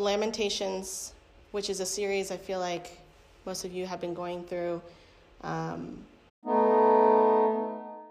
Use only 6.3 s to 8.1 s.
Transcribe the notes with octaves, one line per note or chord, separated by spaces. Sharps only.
A3 B3 D#4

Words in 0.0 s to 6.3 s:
Lamentations, which is a series I feel like most of you have been going through um,